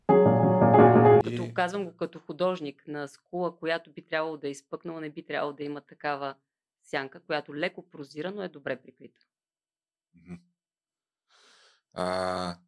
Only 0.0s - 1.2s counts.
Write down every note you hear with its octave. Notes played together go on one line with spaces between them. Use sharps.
F#3 G#4
A#2
F#3
A#2
G#4
A#2 F#4
A#2
G#4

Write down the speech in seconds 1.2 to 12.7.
като И- казвам го като художник на скула, която би трябвало да е изпъкнала, не би трябвало да има такава сянка, която леко прозира, но е добре прикрита. А,